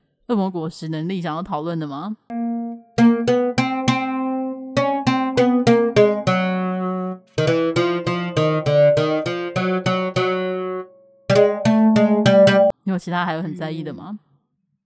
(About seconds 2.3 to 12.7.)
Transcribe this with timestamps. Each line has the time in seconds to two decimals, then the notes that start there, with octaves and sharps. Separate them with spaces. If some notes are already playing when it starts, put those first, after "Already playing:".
Already playing: A#3
2.98 A#3
3.28 B3
3.58 C4
3.88 C4
4.77 C#4
5.07 C4
5.37 B3
5.67 A#3
5.96 G#3
6.27 F#3
7.38 D#3
7.47 E3
7.76 F3
8.07 F3
8.37 D#3
8.66 D3
8.97 D#3
9.26 F3
9.56 F#3
9.86 F#3
10.16 F#3
11.30 G3
11.35 G#3
11.65 A3
11.96 G#3
12.26 G3
12.47 G3